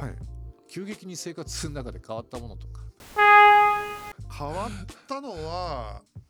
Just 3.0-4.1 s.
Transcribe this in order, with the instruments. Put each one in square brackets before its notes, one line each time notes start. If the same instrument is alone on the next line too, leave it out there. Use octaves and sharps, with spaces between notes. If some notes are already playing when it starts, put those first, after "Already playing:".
[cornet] G#4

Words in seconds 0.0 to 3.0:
はい急激に生活の中で変わったものとか。